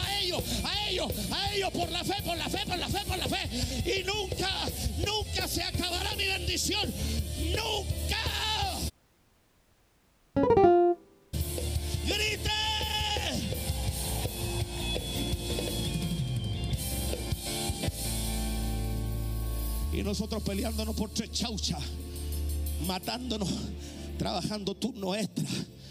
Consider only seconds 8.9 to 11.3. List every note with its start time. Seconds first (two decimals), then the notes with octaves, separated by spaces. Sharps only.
10.37 C#4
10.43 B4
10.50 A#4
10.57 G4
10.64 F4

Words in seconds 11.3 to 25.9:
Grite. Y nosotros peleándonos por tres chauchas, matándonos, trabajando turno extra,